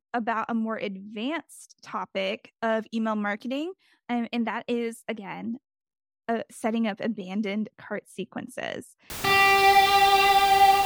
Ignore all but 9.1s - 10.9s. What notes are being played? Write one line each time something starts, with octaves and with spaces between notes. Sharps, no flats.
G4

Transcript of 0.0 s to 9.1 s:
about a more advanced topic of email marketing, um, and that is again uh, setting up abandoned cart sequences.